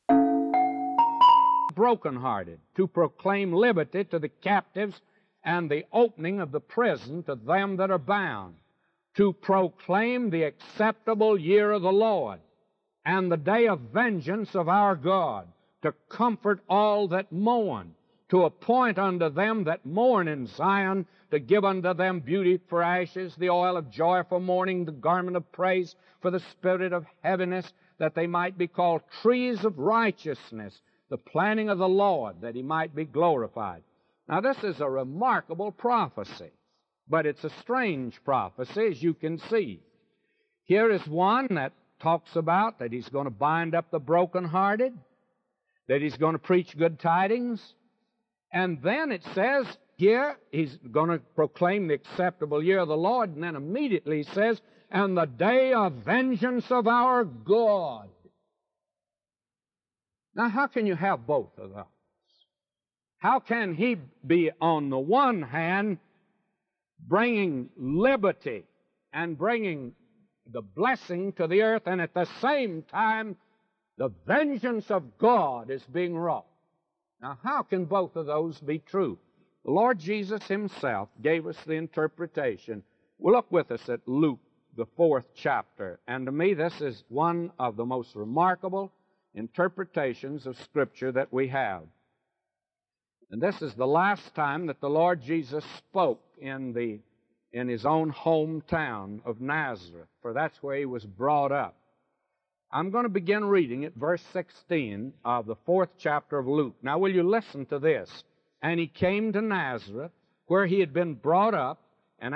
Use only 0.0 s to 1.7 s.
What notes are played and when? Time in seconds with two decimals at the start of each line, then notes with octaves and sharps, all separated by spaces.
0.09 C#4 E4 A4 F5
0.54 F#5
0.98 A#5
1.21 B5
1.29 A#5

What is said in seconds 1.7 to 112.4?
brokenhearted, to proclaim liberty to the captives, and the opening of the prison to them that are bound, to proclaim the acceptable year of the Lord, and the day of vengeance of our God, to comfort all that mourn, to appoint unto them that mourn in Zion, to give unto them beauty for ashes, the oil of joy for mourning, the garment of praise for the spirit of heaviness, that they might be called trees of righteousness, the planting of the Lord, that he might be glorified. Now this is a remarkable prophecy, but it's a strange prophecy, as you can see. Here is one that talks about that he's going to bind up the brokenhearted, that he's going to preach good tidings, and then it says here he's going to proclaim the acceptable year of the Lord, and then immediately he says, and the day of vengeance of our God. Now, how can you have both of those? How can he be, on the one hand, bringing liberty and bringing the blessing to the earth, and at the same time, the vengeance of God is being wrought? Now, how can both of those be true? The Lord Jesus Himself gave us the interpretation. Well, look with us at Luke, the fourth chapter. And to me, this is one of the most remarkable interpretations of Scripture that we have. And this is the last time that the Lord Jesus spoke in the in his own hometown of Nazareth, for that's where he was brought up. I'm going to begin reading at verse 16 of the fourth chapter of Luke. Now, will you listen to this? And he came to Nazareth, where he had been brought up, and